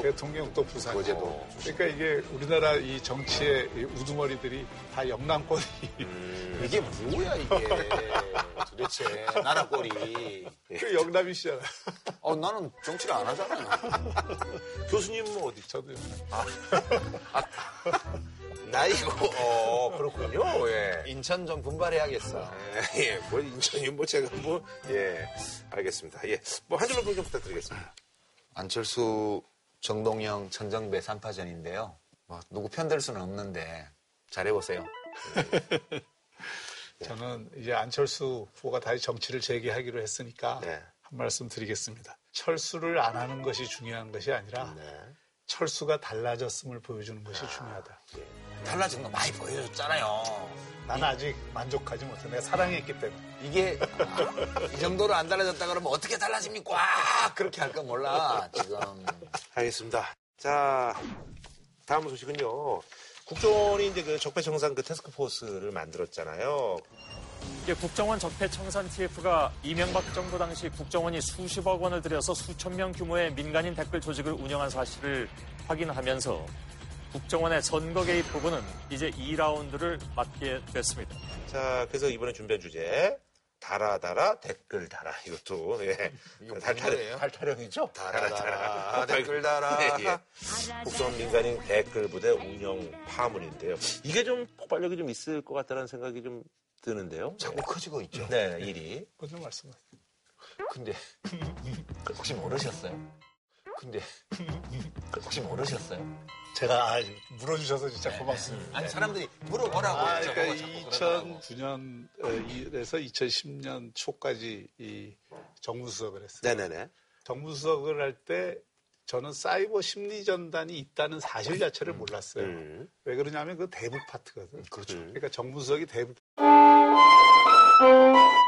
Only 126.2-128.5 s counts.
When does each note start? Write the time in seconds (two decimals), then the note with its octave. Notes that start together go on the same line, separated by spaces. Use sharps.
126.39 D4 G#4
126.95 C6
127.49 E6
127.80 C4
128.14 B5